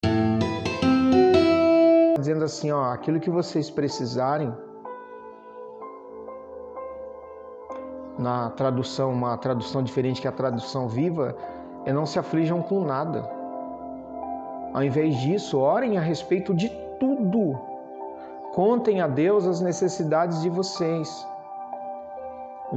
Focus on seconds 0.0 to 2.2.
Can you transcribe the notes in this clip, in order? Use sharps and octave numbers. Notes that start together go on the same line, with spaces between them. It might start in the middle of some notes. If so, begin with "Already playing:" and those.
A2
B4
C5
C4
F#4
E4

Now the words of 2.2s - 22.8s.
dizendo assim, ó, aquilo que vocês precisarem, na tradução, uma tradução diferente que a tradução viva, é não se aflijam com nada. Ao invés disso, orem a respeito de tudo. Contem a Deus as necessidades de vocês. E